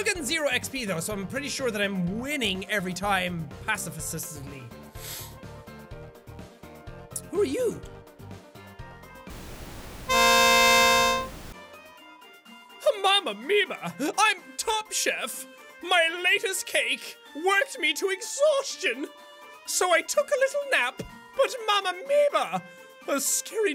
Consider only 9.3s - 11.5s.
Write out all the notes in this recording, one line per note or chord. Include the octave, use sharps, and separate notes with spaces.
A#3 C5